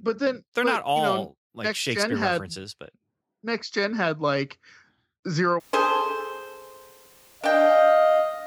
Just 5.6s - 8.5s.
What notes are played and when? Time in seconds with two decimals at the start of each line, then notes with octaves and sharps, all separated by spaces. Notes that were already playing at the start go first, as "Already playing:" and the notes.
5.73 G#4 A4 C5
7.43 D4 D#5 F5 G5